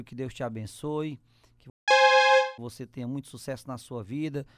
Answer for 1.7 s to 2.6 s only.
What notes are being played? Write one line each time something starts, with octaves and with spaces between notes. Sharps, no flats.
C5 G#5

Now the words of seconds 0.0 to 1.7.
que Deus te abençoe, que